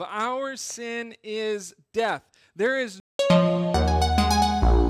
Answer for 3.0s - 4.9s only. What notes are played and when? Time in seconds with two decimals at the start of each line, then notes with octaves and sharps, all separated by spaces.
3.19 C#5
3.30 F3 D#5
3.74 D#2 F#5
3.88 G#5
4.02 F#5
4.18 G#3 F#5
4.30 G#5
4.42 F#5
4.62 A#1